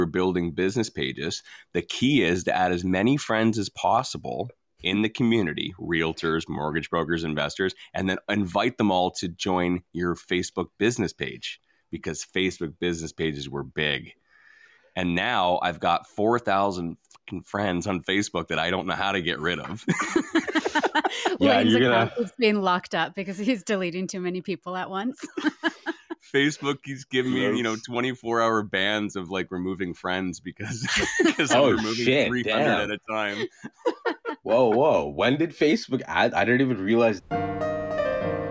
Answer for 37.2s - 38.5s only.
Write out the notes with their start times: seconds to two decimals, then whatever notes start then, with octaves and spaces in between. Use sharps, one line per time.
37.31 G2 D#3 F5
37.61 D#5
37.91 D#5
37.98 D5
38.05 C5
38.12 D5
38.21 G2 D#3 C5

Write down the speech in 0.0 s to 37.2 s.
building business pages, the key is to add as many friends as possible in the community, realtors, mortgage brokers, investors, and then invite them all to join your Facebook business page because Facebook business pages were big. And now I've got 4,000 friends on Facebook that I don't know how to get rid of. Yeah, Wayne's you're gonna- account is being locked up because he's deleting too many people at once. Facebook keeps giving me, you know, 24 hour bans of like removing friends because, because Oh, I'm removing shit, 300 damn. at a time. Whoa, whoa. When did Facebook add? I didn't even realize